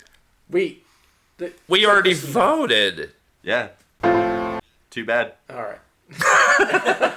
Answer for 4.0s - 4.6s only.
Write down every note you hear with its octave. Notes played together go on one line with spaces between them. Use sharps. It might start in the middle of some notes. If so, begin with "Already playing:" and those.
A2 F3 A3 C4 F4
F4